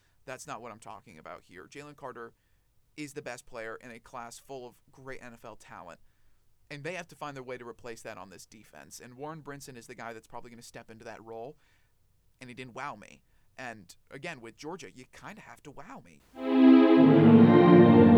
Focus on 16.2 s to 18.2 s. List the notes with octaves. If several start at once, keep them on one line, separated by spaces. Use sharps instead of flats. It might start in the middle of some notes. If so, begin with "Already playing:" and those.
C4 E4 G#4
A2 D3 D#3 A3 A#3
F3 D4 F4 G5 C6 A#6
F#2 A2 A#3 A#4 A5